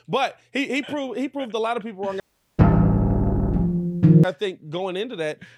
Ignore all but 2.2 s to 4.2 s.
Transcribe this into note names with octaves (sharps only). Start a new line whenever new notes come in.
D1 A1 G2 E3
F3
D#3 F3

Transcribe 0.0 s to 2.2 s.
But he he proved he proved a lot of people wrong.